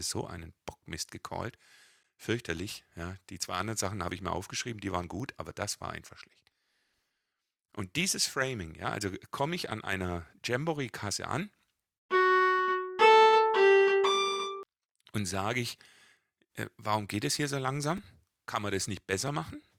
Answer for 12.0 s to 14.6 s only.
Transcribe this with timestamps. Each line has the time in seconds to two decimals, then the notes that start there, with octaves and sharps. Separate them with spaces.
12.11 F#4
12.99 A4
13.54 G4
14.04 D6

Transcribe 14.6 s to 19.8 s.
und sage ich, äh, warum geht es hier so langsam? Kann man das nicht besser machen?